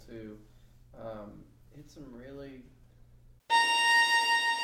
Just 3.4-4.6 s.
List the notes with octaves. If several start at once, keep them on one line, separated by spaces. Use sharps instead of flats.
A#5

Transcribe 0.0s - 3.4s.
to um, hit some really,